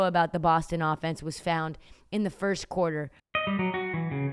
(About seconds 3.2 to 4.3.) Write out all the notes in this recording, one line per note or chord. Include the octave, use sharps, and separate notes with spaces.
D#5
G3
F#3
F#4
E3
C#3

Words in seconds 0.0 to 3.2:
about the Boston offense was found in the first quarter